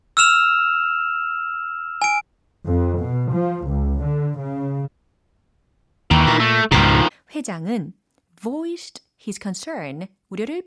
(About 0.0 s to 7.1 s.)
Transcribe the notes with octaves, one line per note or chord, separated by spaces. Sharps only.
E6 F6 E7 F7
G#5 D7
F2
B2
F3
C#2
D3
C#3
D#2 D#3 E3
A#2
A3
C#2 G#2 B2 D#3 F3